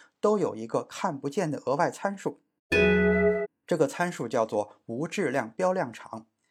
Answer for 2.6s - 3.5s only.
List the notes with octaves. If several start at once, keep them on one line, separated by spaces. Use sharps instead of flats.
E2 F#3 G#4 B4 E5 G#5 A5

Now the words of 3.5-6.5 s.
这个参数叫做无质量标量场。